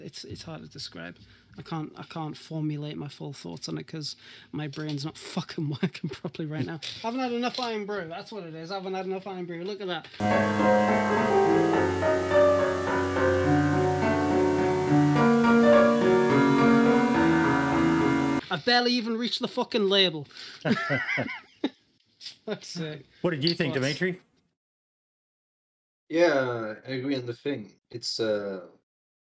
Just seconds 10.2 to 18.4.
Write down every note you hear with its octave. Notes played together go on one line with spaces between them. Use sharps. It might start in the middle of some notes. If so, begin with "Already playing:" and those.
Already playing: G#2
A3 C#5
G#2 C5
A3 A4
G#4
A3
G4
E3
G#4
F#2 A4
F#2 D#5
F#2 D5
F#2 C#5
F#2 B4
F#2 C5
D3
F#3
A3
F#3
F#3
D3
A#3 B4
A#3 A#4
D5
A#3 C#5
F#3
C#3
A#3
B3
E2
C#3
E2
C#3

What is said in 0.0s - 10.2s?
It's it's hard to describe. I can't I can't formulate my full thoughts on it because my brain's not fucking working properly right now. I haven't had enough Irn-Bru. That's what it is. I haven't had enough Irn-Bru. Look at that.